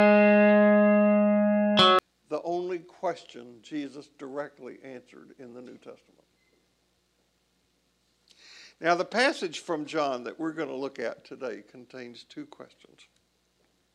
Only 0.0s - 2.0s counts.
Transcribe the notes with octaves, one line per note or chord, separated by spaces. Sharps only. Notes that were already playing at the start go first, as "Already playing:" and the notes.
Already playing: G#3
F#3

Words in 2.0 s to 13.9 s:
the only question Jesus directly answered in the New Testament. Now, the passage from John that we're going to look at today contains two questions.